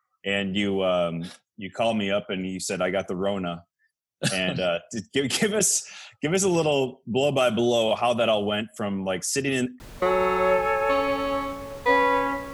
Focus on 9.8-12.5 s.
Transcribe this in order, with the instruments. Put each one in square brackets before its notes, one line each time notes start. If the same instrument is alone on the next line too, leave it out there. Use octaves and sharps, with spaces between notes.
[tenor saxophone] F#3 [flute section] A4 C#5 G#5
[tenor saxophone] C#4
[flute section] C#4 C#5 [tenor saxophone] B4